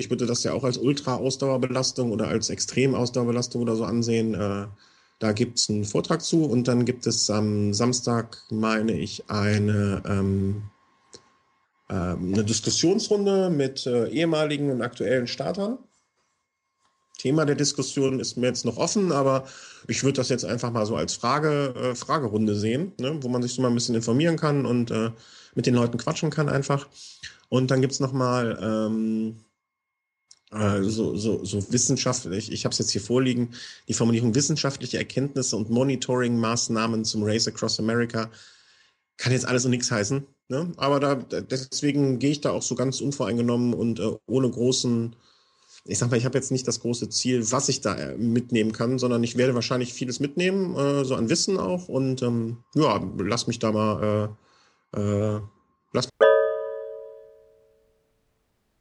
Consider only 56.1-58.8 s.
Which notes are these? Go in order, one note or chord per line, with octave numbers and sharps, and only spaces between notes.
A4 C#5 D#5 B5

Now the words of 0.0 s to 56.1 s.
ich würde das ja auch als Ultra-Ausdauerbelastung oder als Extrem-Ausdauerbelastung oder so ansehen. Äh, da gibt's einen Vortrag zu und dann gibt es am Samstag, meine ich, eine, ähm, äh, eine Diskussionsrunde mit äh, ehemaligen und aktuellen Startern. Thema der Diskussion ist mir jetzt noch offen, aber ich würde das jetzt einfach mal so als Frage, äh, Fragerunde sehen, ne? wo man sich so mal ein bisschen informieren kann und äh, mit den Leuten quatschen kann einfach. Und dann gibt's noch mal ähm, äh, so, so, so wissenschaftlich, ich habe es jetzt hier vorliegen, die Formulierung wissenschaftliche Erkenntnisse und Monitoring-Maßnahmen zum Race Across America. Kann jetzt alles und nichts heißen. Ne? Aber da, deswegen gehe ich da auch so ganz unvoreingenommen und äh, ohne großen, ich sag mal, ich habe jetzt nicht das große Ziel, was ich da äh, mitnehmen kann, sondern ich werde wahrscheinlich vieles mitnehmen, äh, so an Wissen auch. Und ähm, ja, lass mich da mal äh, äh, lass